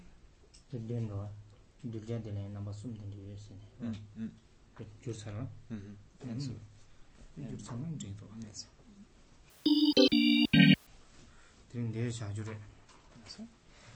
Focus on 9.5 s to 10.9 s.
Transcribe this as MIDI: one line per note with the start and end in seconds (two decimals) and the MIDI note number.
9.66 9.92 62
9.66 9.92 63
9.97 10.07 60
9.97 10.07 62
9.97 10.07 67
9.97 10.07 71
9.97 10.07 72
10.12 10.45 58
10.12 10.45 62
10.54 10.74 51
10.54 10.74 54
10.54 10.74 55
10.54 10.74 58
10.54 10.74 61